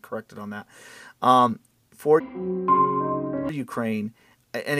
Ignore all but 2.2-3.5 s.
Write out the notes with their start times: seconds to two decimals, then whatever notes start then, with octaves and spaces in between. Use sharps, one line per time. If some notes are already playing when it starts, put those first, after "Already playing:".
Already playing: C4
2.35 F#3
2.68 C#3 C6
3.00 D#4
3.33 C#4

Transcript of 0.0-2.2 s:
corrected on that. Um, for